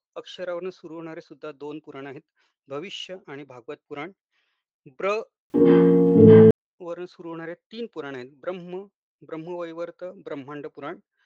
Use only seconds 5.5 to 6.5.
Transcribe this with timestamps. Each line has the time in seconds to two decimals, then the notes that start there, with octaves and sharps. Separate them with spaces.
5.54 F3 A#3 C#4 F4
6.15 A2 E3 A3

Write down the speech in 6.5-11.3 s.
वरून सुरू होणारे तीन पुराण आहेत. ब्रह्म, ब्रह्मवैवर्त, ब्रह्मांड पुराण.